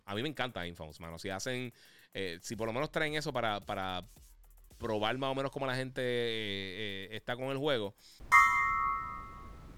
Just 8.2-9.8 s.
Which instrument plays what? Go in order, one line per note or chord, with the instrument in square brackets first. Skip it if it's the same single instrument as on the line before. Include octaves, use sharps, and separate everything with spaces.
[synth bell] B5 C#6 D#6 E6 A#6 C7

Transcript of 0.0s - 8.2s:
A mí me encanta Infamous, mano. Si hacen eh, si por lo menos traen eso para, probar más o menos cómo la gente eh, eh, está con el juego,